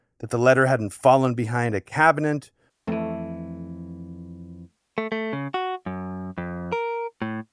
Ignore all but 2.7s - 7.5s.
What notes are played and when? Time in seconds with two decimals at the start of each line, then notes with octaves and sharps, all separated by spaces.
2.87 F2 E3 A3
4.98 A3
5.12 A3
5.33 C#3
5.54 F#4
5.86 F#2
6.38 F2
6.72 A#4
7.22 A2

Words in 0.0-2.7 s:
that the letter hadn't fallen behind a cabinet